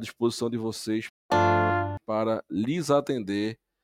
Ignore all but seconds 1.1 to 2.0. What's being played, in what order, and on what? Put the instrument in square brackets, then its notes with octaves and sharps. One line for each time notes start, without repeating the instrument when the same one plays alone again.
[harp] G2 F#4 D7 [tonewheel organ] F3 A3 [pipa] D4 [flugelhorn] F4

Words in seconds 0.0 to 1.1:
disposição de vocês